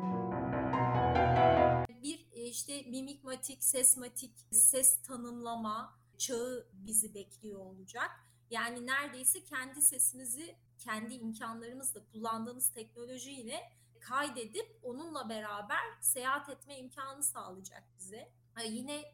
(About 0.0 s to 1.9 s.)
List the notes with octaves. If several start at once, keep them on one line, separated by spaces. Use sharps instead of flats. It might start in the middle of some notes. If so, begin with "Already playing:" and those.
Already playing: E3 F#3 B5
A#2
C2
C2
B2 A#5 C6
E2 F#5 G#5
B2 F5 G5
E2 E5 F#5
B2 D#5 F5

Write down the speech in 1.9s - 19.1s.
bir e, işte mimikmatik, sesmatik, ses tanımlama çağı bizi bekliyor olacak. Yani neredeyse kendi sesimizi kendi imkanlarımızla kullandığımız teknolojiyle kaydedip onunla beraber seyahat etme imkanı sağlayacak bize. Yine